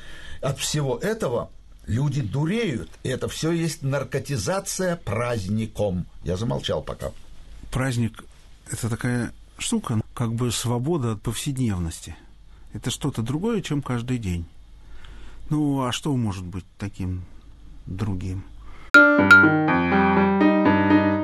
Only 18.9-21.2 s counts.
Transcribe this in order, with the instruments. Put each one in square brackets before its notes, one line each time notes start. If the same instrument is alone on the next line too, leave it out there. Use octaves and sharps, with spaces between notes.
[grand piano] D4 [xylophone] F6
[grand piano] G2
[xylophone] F6
[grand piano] D#3
F2
G3
G3
D#4
G2
D#4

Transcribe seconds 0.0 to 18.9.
От всего этого люди дуреют, и это все есть наркотизация праздником. Я замолчал пока. Праздник– это такая штука, как бы свобода от повседневности– это что-то другое, чем каждый день. Ну, а что может быть таким другим?